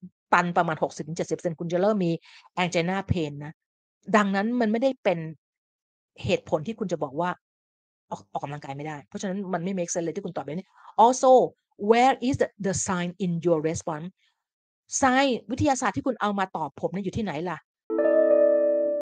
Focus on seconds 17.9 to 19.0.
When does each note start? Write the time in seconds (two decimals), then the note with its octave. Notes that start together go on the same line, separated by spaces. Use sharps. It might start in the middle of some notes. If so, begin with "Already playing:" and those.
Already playing: C4 E4 A4
17.99 D5
18.05 D#5
18.31 D5
18.86 D4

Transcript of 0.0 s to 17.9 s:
ตันประมาณ 60-70%คุณจะเริ่มมี angina pain นะ ดังนั้นมันไม่ได้เป็นเหตุผลที่คุณจะบอกว่า ออกออกกำลังกายไม่ได้ เพราะฉะนั้นมันไม่ make sense เลยที่คุณตอบแบบนี้ also where is the, the sign in your response Science วิทยาศาสตร์ที่คุณเอามาตอบผมเนี่ยอยู่ที่ไหนล่ะ